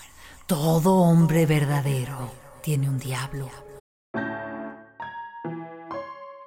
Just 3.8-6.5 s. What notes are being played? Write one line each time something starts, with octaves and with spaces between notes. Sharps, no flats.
D2 A2 C#4 A5 G6 A#6
A#5 G#6
E3
C#5 C6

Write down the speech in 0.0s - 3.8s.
todo hombre verdadero tiene un diablo